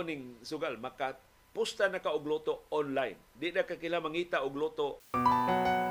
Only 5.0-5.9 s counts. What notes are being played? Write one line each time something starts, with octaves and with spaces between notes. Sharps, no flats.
B2 D6
B5
A5
F#3 F#5
F#5